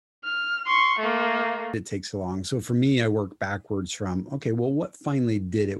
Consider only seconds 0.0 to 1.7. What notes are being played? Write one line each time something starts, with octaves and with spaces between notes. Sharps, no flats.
F6
C6 C#6
A3 A#3